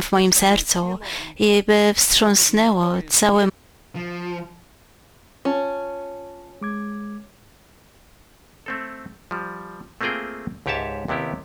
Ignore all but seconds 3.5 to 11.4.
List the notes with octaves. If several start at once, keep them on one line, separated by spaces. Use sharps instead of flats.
F3
C#4 F4 C#5 A5
G#3 D6 G#6
A3 C4 A4
F3 G3
A3 A#3 C4 F4 G#4 G5
C#2 G#2 G4 C#5 E5 A5
D#2 C3 B3 E4 G4